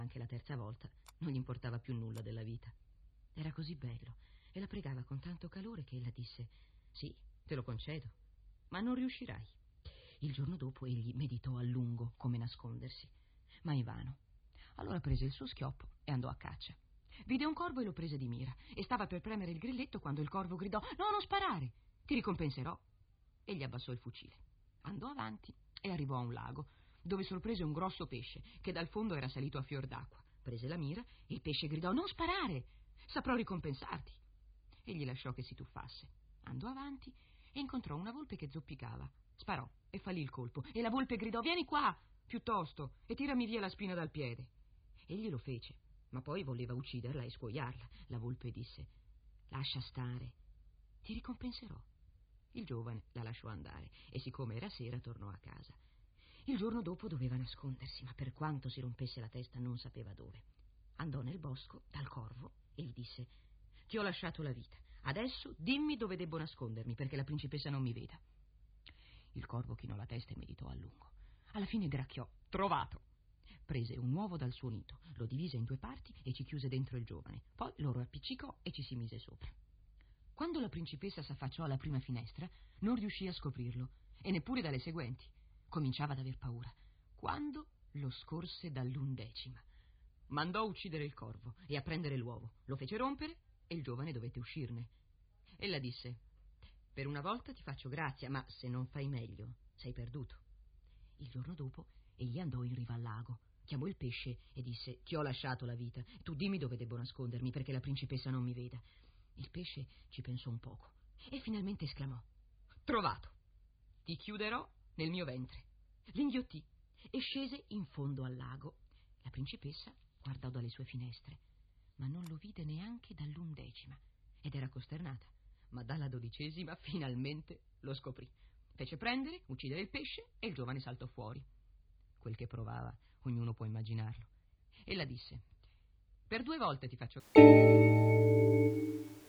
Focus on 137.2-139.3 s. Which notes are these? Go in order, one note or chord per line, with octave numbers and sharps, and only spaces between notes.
A2 D4 D#4 G4 A4 C#7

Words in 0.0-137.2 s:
anche la terza volta, non gli importava più nulla della vita. Era così bello e la pregava con tanto calore che ella disse: Sì, te lo concedo, ma non riuscirai. Il giorno dopo egli meditò a lungo come nascondersi, ma invano. Allora prese il suo schioppo e andò a caccia. Vide un corvo e lo prese di mira e stava per premere il grilletto quando il corvo gridò No, non sparare! Ti ricompenserò! E gli abbassò il fucile. Andò avanti e arrivò a un lago, dove sorprese un grosso pesce che dal fondo era salito a fior d'acqua. Prese la mira e il pesce gridò Non sparare! Saprò ricompensarti! E gli lasciò che si tuffasse. Andò avanti e incontrò una volpe che zoppicava. Sparò e fallì il colpo e la volpe gridò Vieni qua! Piuttosto, e tirami via la spina dal piede. Egli lo fece, ma poi voleva ucciderla e scuoiarla. La volpe disse: Lascia stare, ti ricompenserò. Il giovane la lasciò andare e siccome era sera tornò a casa. Il giorno dopo doveva nascondersi, ma per quanto si rompesse la testa non sapeva dove. Andò nel bosco dal corvo e gli disse: Ti ho lasciato la vita. Adesso dimmi dove debbo nascondermi perché la principessa non mi veda. Il corvo chinò la testa e meditò a lungo. Alla fine gracchiò: Trovato! Prese un uovo dal suo nido, lo divise in due parti e ci chiuse dentro il giovane. Poi lo appiccicò e ci si mise sopra. Quando la principessa s'affacciò alla prima finestra, non riuscì a scoprirlo, e neppure dalle seguenti. Cominciava ad aver paura. Quando lo scorse dall'undecima. Mandò a uccidere il corvo e a prendere l'uovo. Lo fece rompere e il giovane dovette uscirne. Ella disse: Per una volta ti faccio grazia, ma se non fai meglio, sei perduto. Il giorno dopo egli andò in riva al lago, chiamò il pesce e disse: Ti ho lasciato la vita, tu dimmi dove devo nascondermi perché la principessa non mi veda. Il pesce ci pensò un poco e finalmente esclamò: Trovato! Ti chiuderò nel mio ventre. L'inghiottì e scese in fondo al lago. La principessa guardò dalle sue finestre, ma non lo vide neanche dall'undecima ed era costernata. Ma dalla dodicesima finalmente lo scoprì. Fece prendere, uccidere il pesce e il giovane saltò fuori. Quel che provava, ognuno può immaginarlo. Ella disse: Per due volte ti faccio